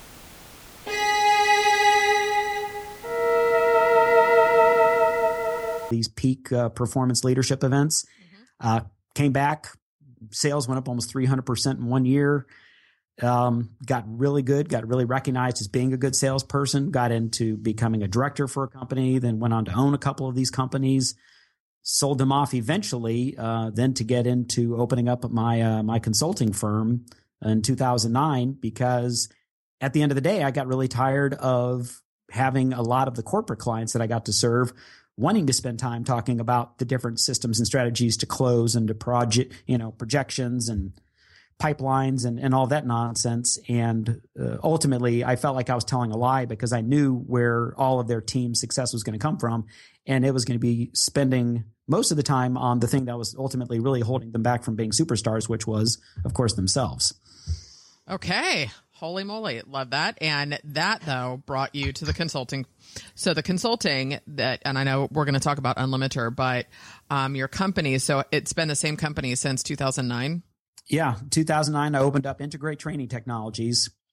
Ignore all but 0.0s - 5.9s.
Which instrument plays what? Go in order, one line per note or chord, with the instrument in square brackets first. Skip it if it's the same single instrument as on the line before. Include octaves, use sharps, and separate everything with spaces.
[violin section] G#4 B6
[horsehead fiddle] A#4 E5